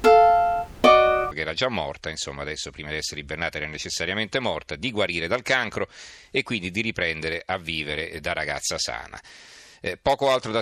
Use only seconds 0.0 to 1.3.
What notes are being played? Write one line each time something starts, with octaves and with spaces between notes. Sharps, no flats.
A4 F5
F#4 D5 D#5 D6